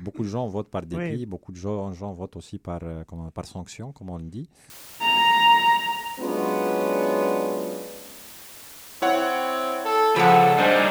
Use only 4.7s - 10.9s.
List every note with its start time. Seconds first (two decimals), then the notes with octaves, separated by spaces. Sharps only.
5.01 A#5
6.20 F#3 G#3 B3 C#4 D4 F4
9.02 C4 E4 C#5 F#5
9.85 A4
10.16 C#2 F3 A4 F#5 A#5 B5
10.58 G3 G#3 D4 D#4 C5 G#5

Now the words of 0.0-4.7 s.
Beaucoup de gens votent par dépit. Oui. Beaucoup de gens, gens votent aussi par euh, comment- par sanction, comme on le dit.